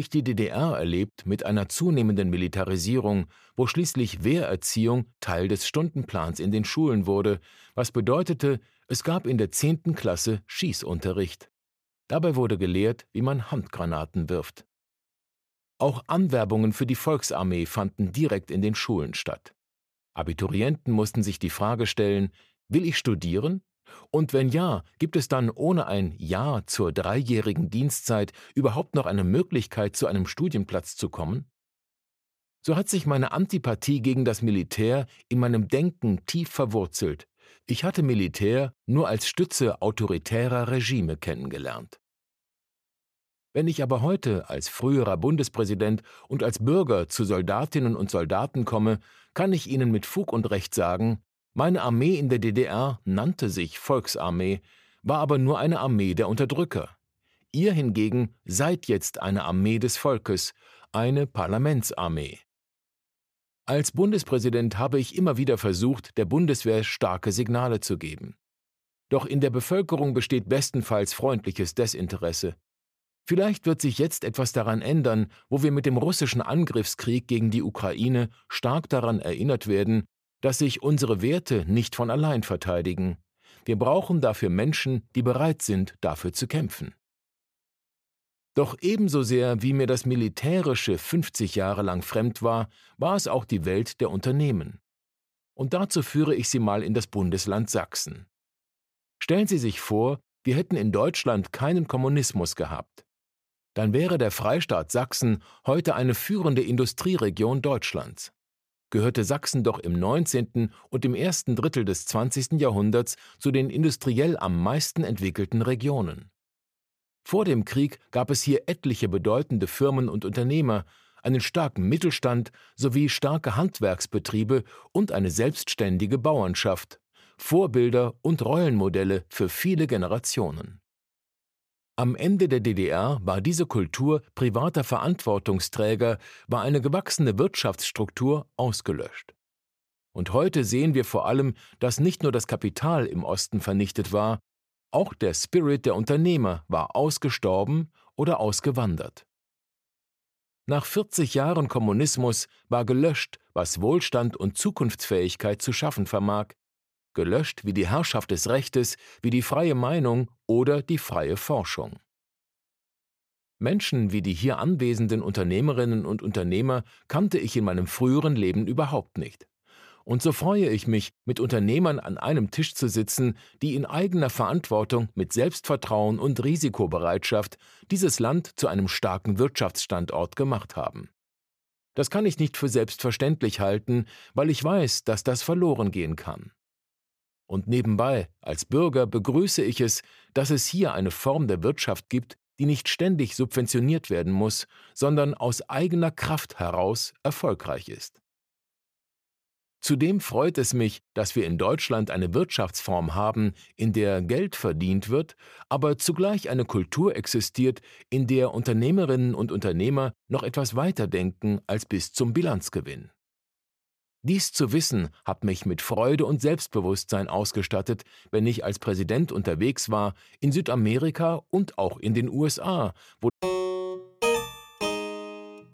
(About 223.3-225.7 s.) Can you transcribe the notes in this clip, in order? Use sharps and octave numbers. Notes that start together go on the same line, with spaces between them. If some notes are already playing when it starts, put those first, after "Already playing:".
F#3
A#3 A#4 D#5 G#5
A5 D6
G#3 D#4 D#5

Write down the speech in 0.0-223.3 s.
ich die DDR erlebt mit einer zunehmenden Militarisierung, wo schließlich Wehrerziehung Teil des Stundenplans in den Schulen wurde, was bedeutete, es gab in der zehnten Klasse Schießunterricht. Dabei wurde gelehrt, wie man Handgranaten wirft. Auch Anwerbungen für die Volksarmee fanden direkt in den Schulen statt. Abiturienten mussten sich die Frage stellen, will ich studieren? Und wenn ja, gibt es dann ohne ein Ja zur dreijährigen Dienstzeit überhaupt noch eine Möglichkeit, zu einem Studienplatz zu kommen? So hat sich meine Antipathie gegen das Militär in meinem Denken tief verwurzelt, ich hatte Militär nur als Stütze autoritärer Regime kennengelernt. Wenn ich aber heute als früherer Bundespräsident und als Bürger zu Soldatinnen und Soldaten komme, kann ich Ihnen mit Fug und Recht sagen, meine Armee in der DDR nannte sich Volksarmee, war aber nur eine Armee der Unterdrücker. Ihr hingegen seid jetzt eine Armee des Volkes, eine Parlamentsarmee. Als Bundespräsident habe ich immer wieder versucht, der Bundeswehr starke Signale zu geben. Doch in der Bevölkerung besteht bestenfalls freundliches Desinteresse. Vielleicht wird sich jetzt etwas daran ändern, wo wir mit dem russischen Angriffskrieg gegen die Ukraine stark daran erinnert werden, dass sich unsere Werte nicht von allein verteidigen. Wir brauchen dafür Menschen, die bereit sind, dafür zu kämpfen. Doch ebenso sehr wie mir das Militärische 50 Jahre lang fremd war, war es auch die Welt der Unternehmen. Und dazu führe ich Sie mal in das Bundesland Sachsen. Stellen Sie sich vor, wir hätten in Deutschland keinen Kommunismus gehabt. Dann wäre der Freistaat Sachsen heute eine führende Industrieregion Deutschlands. Gehörte Sachsen doch im 19. und im ersten Drittel des 20. Jahrhunderts zu den industriell am meisten entwickelten Regionen. Vor dem Krieg gab es hier etliche bedeutende Firmen und Unternehmer, einen starken Mittelstand sowie starke Handwerksbetriebe und eine selbstständige Bauernschaft, Vorbilder und Rollenmodelle für viele Generationen. Am Ende der DDR war diese Kultur privater Verantwortungsträger, war eine gewachsene Wirtschaftsstruktur ausgelöscht. Und heute sehen wir vor allem, dass nicht nur das Kapital im Osten vernichtet war, auch der Spirit der Unternehmer war ausgestorben oder ausgewandert. Nach 40 Jahren Kommunismus war gelöscht, was Wohlstand und Zukunftsfähigkeit zu schaffen vermag, gelöscht wie die Herrschaft des Rechtes, wie die freie Meinung oder die freie Forschung. Menschen wie die hier anwesenden Unternehmerinnen und Unternehmer kannte ich in meinem früheren Leben überhaupt nicht. Und so freue ich mich, mit Unternehmern an einem Tisch zu sitzen, die in eigener Verantwortung mit Selbstvertrauen und Risikobereitschaft dieses Land zu einem starken Wirtschaftsstandort gemacht haben. Das kann ich nicht für selbstverständlich halten, weil ich weiß, dass das verloren gehen kann. Und nebenbei, als Bürger begrüße ich es, dass es hier eine Form der Wirtschaft gibt, die nicht ständig subventioniert werden muss, sondern aus eigener Kraft heraus erfolgreich ist. Zudem freut es mich, dass wir in Deutschland eine Wirtschaftsform haben, in der Geld verdient wird, aber zugleich eine Kultur existiert, in der Unternehmerinnen und Unternehmer noch etwas weiter denken als bis zum Bilanzgewinn. Dies zu wissen hat mich mit Freude und Selbstbewusstsein ausgestattet, wenn ich als Präsident unterwegs war, in Südamerika und auch in den USA, wo